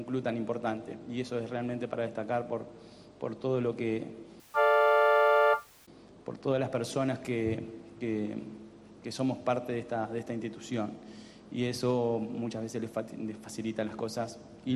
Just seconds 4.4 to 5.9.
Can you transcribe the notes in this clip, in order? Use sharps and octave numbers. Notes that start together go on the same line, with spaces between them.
A4 D5 F5